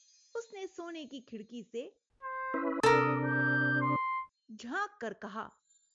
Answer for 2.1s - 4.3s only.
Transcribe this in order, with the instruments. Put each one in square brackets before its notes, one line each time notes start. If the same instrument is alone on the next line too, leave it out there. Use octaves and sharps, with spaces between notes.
[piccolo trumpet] C5
[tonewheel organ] C#4 E4 B4
[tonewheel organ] C3 D4 [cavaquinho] A4 A#4 [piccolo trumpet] D#6
[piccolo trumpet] G6
C6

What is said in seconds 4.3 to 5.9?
झाँक कर कहा,